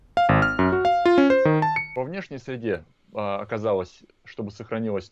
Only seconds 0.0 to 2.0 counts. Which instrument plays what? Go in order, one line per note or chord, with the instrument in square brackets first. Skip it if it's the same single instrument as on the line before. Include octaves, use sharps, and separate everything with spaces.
[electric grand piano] F5
G#1
F6
F#2
F#4
F5
F4
C#4
C5
D#3
A5
C#7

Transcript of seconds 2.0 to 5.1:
во внешней среде а, оказалось, чтобы сохранилось,